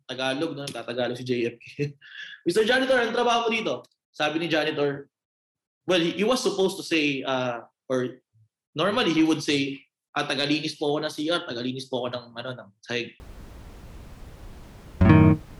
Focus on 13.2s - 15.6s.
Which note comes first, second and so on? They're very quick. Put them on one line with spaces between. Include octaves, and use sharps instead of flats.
F#2 A2 D#3